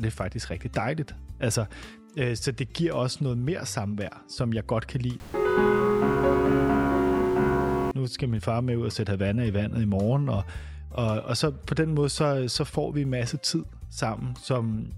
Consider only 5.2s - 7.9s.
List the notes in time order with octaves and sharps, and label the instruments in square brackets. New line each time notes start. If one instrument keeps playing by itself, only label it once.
[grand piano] F#3 G#4
B4
B2 G#3 G#4
F#3
C#2
B2 C#4 C#5
C#2
C#2
F#3
B2
C#2
F#3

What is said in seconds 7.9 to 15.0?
Nu skal min far med ud og sætte Havana i vandet i morgen, og og, og så på den måde, så, så får vi en masse tid sammen, som